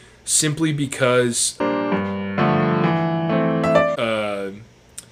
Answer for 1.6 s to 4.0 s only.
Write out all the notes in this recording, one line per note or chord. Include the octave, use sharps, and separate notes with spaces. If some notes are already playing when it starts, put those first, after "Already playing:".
Already playing: A#2 G3 A#3 D4 A#4 C5
G2
D3 F3 A3
E3
A3 C4
E5
D5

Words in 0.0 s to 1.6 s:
simply because.